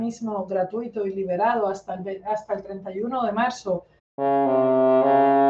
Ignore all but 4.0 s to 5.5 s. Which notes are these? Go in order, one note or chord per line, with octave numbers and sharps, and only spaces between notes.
C#3
C3
C#3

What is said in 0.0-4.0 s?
mismo gratuito y liberado hasta el, hasta el 31 de marzo